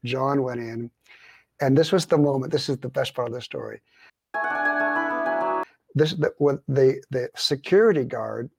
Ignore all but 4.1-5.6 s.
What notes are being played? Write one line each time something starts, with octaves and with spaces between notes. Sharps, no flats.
A3 G#5
F#5
D4 G#5
D4 G#5
A3
E4 B5
B3
F#3 G#5
F#3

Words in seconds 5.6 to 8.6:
This the, the the security guard.